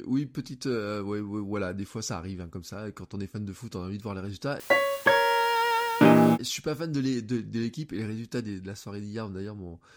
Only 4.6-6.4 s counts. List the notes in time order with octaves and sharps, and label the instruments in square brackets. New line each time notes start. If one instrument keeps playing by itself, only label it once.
[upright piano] C#5 B6
[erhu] A#4 [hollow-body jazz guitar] C#5 [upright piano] G#6
[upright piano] A#2 E3 [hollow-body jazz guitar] D4 G4 D#5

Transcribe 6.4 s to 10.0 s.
Je suis pas fan de l'équipe et les résultats de la soirée d'hier d'ailleurs